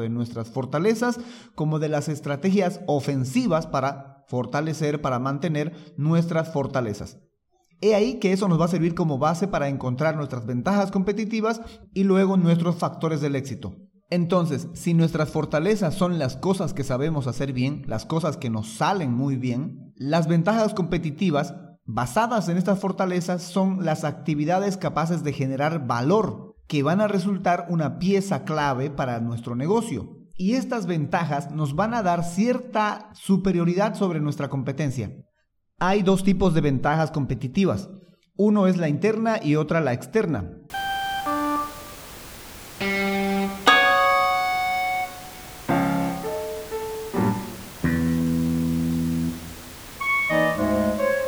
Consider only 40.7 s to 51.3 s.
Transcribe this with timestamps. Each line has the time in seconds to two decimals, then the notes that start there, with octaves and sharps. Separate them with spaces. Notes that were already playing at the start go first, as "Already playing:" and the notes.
40.74 G5
41.26 D4
42.81 G3
43.67 C#5 F#5 D#6
45.69 C#2 F3 C#4 F5
46.23 A4 D#5
46.71 A4
47.14 G2 A#2 F#3 G3
47.84 E2
50.01 C#6
50.30 E3 A#3 D#4 D5 D#5
50.57 D2 G#2 G#3
50.98 C5 C#5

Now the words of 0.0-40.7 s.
de nuestras fortalezas como de las estrategias ofensivas para fortalecer, para mantener nuestras fortalezas. He ahí que eso nos va a servir como base para encontrar nuestras ventajas competitivas y luego nuestros factores del éxito. Entonces, si nuestras fortalezas son las cosas que sabemos hacer bien, las cosas que nos salen muy bien, las ventajas competitivas basadas en estas fortalezas son las actividades capaces de generar valor que van a resultar una pieza clave para nuestro negocio y estas ventajas nos van a dar cierta superioridad sobre nuestra competencia. Hay dos tipos de ventajas competitivas. Uno es la interna y otra la externa.